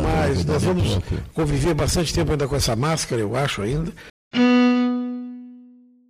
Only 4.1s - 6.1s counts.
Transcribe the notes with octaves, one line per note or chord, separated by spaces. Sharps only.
B3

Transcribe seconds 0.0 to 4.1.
Mas nós vamos conviver bastante tempo ainda com essa máscara, eu acho ainda.